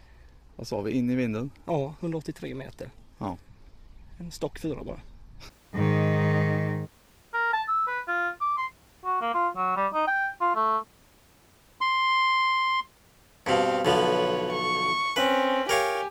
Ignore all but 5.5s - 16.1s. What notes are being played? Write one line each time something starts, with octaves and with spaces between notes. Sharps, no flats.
G#2 D#3
A#4
A5
E6
B4
F4
D6
C6
F#4
A#3
F4
F#3
G3
D#4
G5
F4
A3
C6
G2 B2 C4 F5
B1 D3 F3 B4 C#5
C#6
C4 C#4 B4
G4 A#4 C#5 F5 G#5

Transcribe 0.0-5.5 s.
Vad sa vi? In i vinden? Ja, 183 meter. Ja. En stock fyra bara.